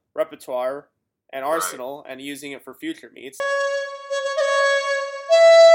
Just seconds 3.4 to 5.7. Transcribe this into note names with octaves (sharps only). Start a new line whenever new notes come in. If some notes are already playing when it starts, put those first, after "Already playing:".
Already playing: C#5
C#5
C#5
D#5
C#5
E5